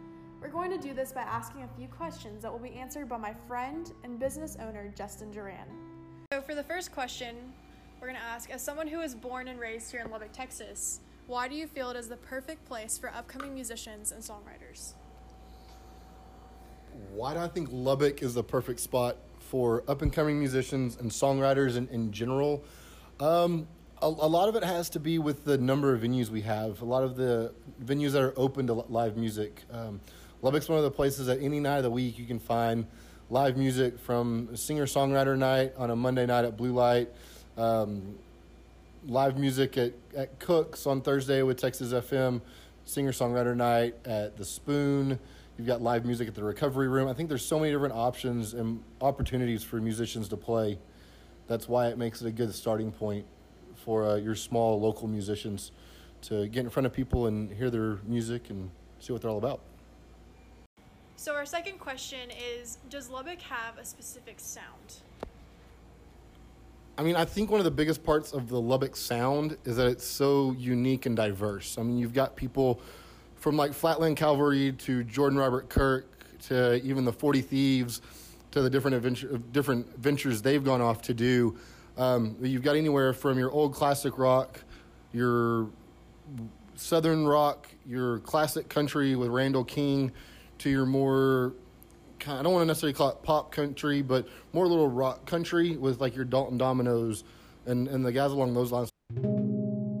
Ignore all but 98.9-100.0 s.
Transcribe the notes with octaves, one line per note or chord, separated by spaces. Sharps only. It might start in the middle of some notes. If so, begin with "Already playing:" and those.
A#2
C3
G#3
F#3
G#3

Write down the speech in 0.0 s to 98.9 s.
We're going to do this by asking a few questions that will be answered by my friend and business owner, Justin Duran. So, for the first question, we're going to ask As someone who was born and raised here in Lubbock, Texas, why do you feel it is the perfect place for upcoming musicians and songwriters? Why do I think Lubbock is the perfect spot for up and coming musicians and songwriters in, in general? Um, a, a, lot of it has to be with the number of venues we have. A lot of the venues that are open to live music. Um, Lubbock's one of the places that any night of the week you can find live music from singer songwriter night on a Monday night at Blue Light, um, live music at, at Cook's on Thursday with Texas FM, singer songwriter night at the Spoon. You've got live music at the Recovery Room. I think there's so many different options and opportunities for musicians to play. That's why it makes it a good starting point for uh, your small local musicians to get in front of people and hear their music and see what they're all about. So, our second question is Does Lubbock have a specific sound? I mean, I think one of the biggest parts of the Lubbock sound is that it's so unique and diverse. I mean, you've got people from like Flatland Cavalry to Jordan Robert Kirk to even the Forty Thieves to the different adventure, different ventures they've gone off to do. Um, you've got anywhere from your old classic rock, your southern rock, your classic country with Randall King, to your more I don't want to necessarily call it pop country, but more little rock country with like your Dalton Dominoes and, and the guys along those lines.